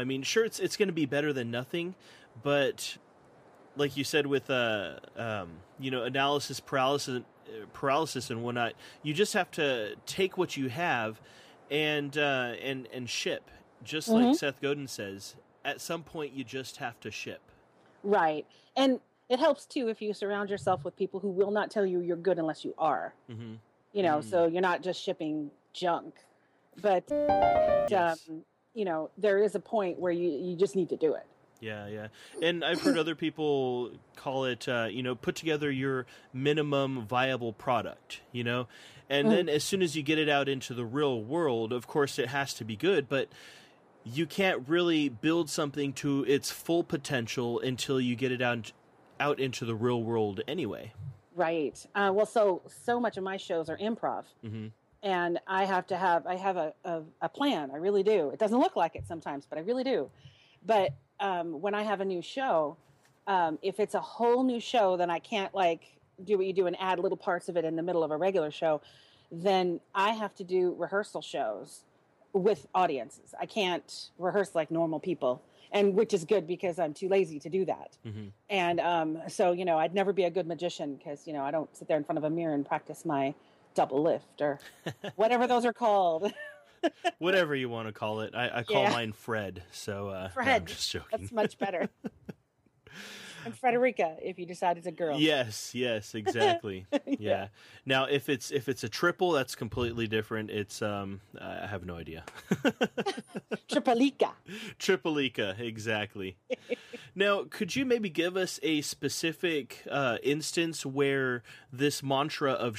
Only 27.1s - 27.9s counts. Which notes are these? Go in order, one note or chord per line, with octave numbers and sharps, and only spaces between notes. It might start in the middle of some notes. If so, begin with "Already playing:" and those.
Already playing: D4 D5
G5
F5
D#5
D5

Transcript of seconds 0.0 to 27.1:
mean, sure, it's it's going to be better than nothing, but like you said with uh, um, you know, analysis paralysis, paralysis and whatnot, you just have to take what you have and uh, and and ship, just mm-hmm. like Seth Godin says. At some point, you just have to ship. Right, and it helps too if you surround yourself with people who will not tell you you're good unless you are. Mm-hmm. You know, mm-hmm. so you're not just shipping junk, but